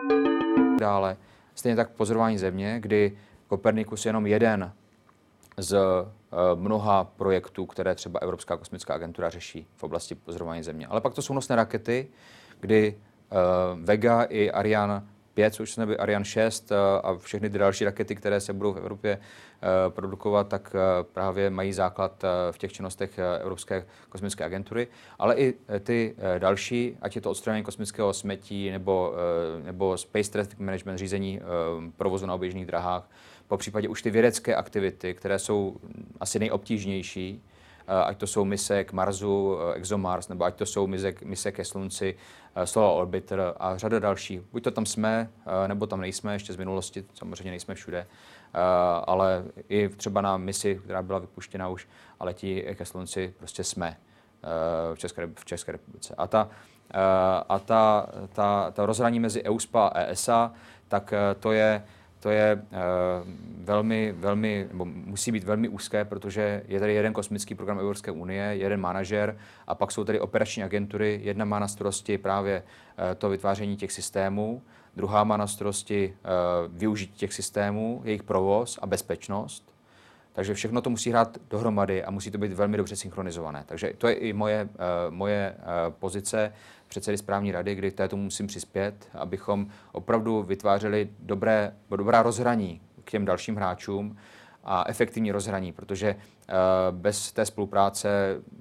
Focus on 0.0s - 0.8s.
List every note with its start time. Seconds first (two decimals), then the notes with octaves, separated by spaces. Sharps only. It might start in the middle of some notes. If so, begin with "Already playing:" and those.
Already playing: C#4
0.10 A4
0.25 E4
0.41 E4
0.57 C4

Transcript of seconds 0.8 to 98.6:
dále. Stejně tak pozorování země, kdy Kopernikus je jenom jeden z mnoha projektů, které třeba Evropská kosmická agentura řeší v oblasti pozorování země. Ale pak to jsou nosné rakety, kdy Vega i Ariane 5, což se Ariane 6 a všechny ty další rakety, které se budou v Evropě Eh, produkovat, tak eh, právě mají základ eh, v těch činnostech Evropské kosmické agentury, ale i ty další, ať je to odstranění kosmického smetí nebo, nebo Space Traffic Management, řízení provozu na oběžných drahách, po případě už ty vědecké aktivity, které jsou asi nejobtížnější, ať to jsou mise k Marsu, ExoMars, nebo ať to jsou mise, mise ke Slunci, Solar Orbiter a řada dalších. Buď to tam jsme, nebo tam nejsme, ještě z minulosti, samozřejmě nejsme všude. Eh, ale i třeba na misi, která byla vypuštěna už a letí ke slunci, prostě jsme eh, v České, v České republice. A ta, eh, a ta, ta, ta rozhraní mezi EUSPA a ESA, tak to je, to je velmi, velmi, nebo musí být velmi úzké, protože je tady jeden kosmický program Evropské unie, jeden manažer a pak jsou tady operační agentury. Jedna má na starosti právě to vytváření těch systémů, druhá má na starosti uh, využití těch systémů, jejich provoz a bezpečnost. Takže všechno to musí hrát dohromady a musí to být velmi dobře synchronizované. Takže to je i moje, uh, moje uh, pozice předsedy správní rady, kdy této musím přispět, abychom opravdu vytvářeli dobré, dobrá rozhraní k těm dalším hráčům a efektivní rozhraní, protože uh, bez té spolupráce